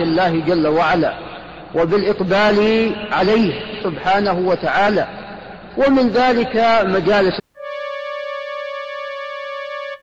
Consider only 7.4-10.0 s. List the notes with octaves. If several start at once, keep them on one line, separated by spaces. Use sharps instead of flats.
C#5 D5